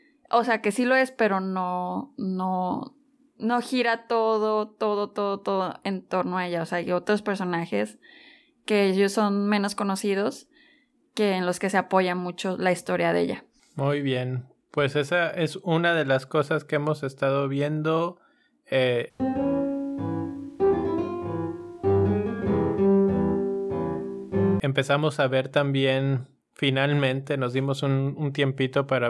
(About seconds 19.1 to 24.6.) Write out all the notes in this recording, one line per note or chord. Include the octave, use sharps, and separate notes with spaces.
C4
E2 E3 C#4
G#2 E3
E2 E3 G4
F4
E4
F4
G#2 E3
G2 E3 G4
G#3
A#3
G3
F2 C3 E3 G#3
G3
E2 E3 G3
E2 C#3 E3
G#2 F3 G3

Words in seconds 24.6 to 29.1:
empezamos a ver también finalmente nos dimos un, un tiempito para